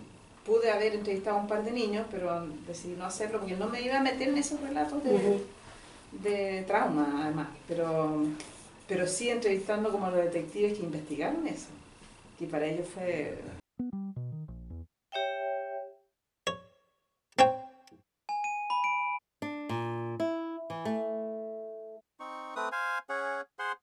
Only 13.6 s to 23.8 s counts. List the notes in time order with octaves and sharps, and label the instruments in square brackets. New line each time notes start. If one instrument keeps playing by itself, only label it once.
[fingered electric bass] B3
G3
B2
D#3
A#1
E2
[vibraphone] G4 C#5 E5 G5
[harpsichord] C#5
C4 C#5 G5
[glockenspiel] G#5
D#7
B5
D7
[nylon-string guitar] D4
A#2
E4
E3
A3
[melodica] C4 D#4 C#6
A3 C4 B4 D#6
C5 F5 G#5
C#4 G#4 C#5 F#5
G#4 C5 F#5 C6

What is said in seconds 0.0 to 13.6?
pude haber entrevistado a un par de niños, pero decidí no hacerlo porque no me iba a meter en esos relatos de, trauma, además. Pero, pero sí entrevistando como los detectives que investigaron eso. Y para ellos fue